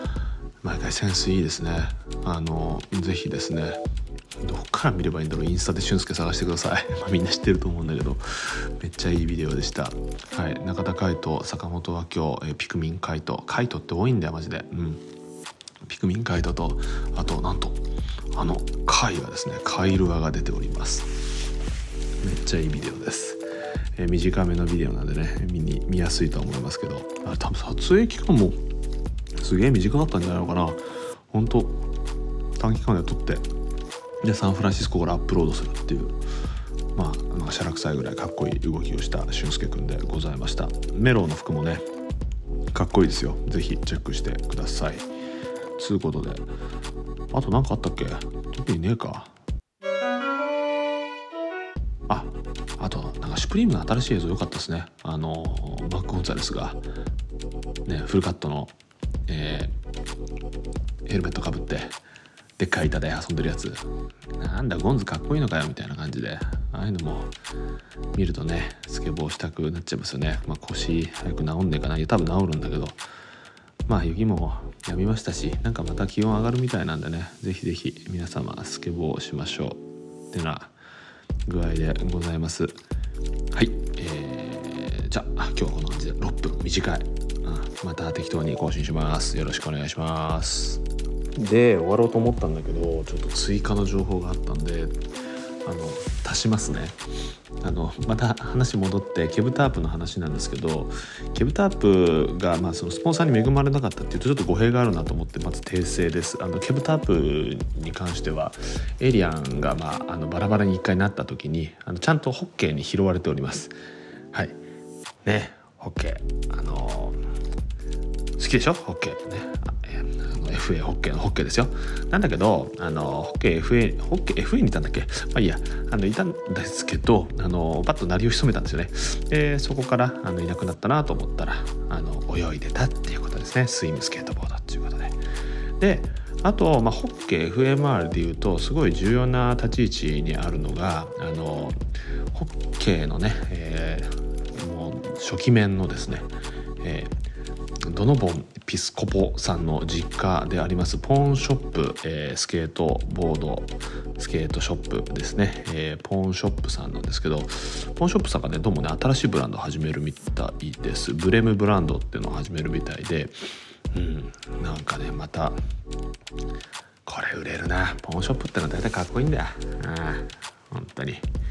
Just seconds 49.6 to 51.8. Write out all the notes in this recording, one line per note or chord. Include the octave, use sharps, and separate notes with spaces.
G3 C#5
B3
C#4 B4
D4
E4 A#4
F#4